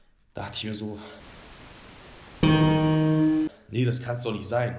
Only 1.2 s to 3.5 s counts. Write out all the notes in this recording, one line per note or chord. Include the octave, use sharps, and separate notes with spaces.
D#3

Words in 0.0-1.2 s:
Da dachte ich mir so,